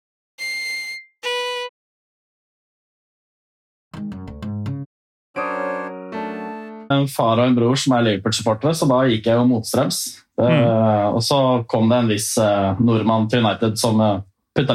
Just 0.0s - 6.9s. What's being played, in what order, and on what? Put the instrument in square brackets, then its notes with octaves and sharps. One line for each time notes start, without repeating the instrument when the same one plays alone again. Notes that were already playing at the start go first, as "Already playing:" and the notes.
[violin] C7
B4
[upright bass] D#3 G#3
F#2
D2
G#2
C#3
[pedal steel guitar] F#3 C#4 A#4 [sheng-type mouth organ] D4 C5 C#5 [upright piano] D#6 D7
[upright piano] A3 D4 [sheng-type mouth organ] A5